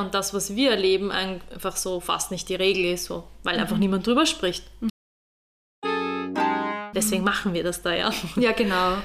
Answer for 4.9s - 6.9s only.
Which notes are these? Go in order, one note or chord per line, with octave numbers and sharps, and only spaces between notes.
F#2 G#4 A4
G#3 D#4 G4 A5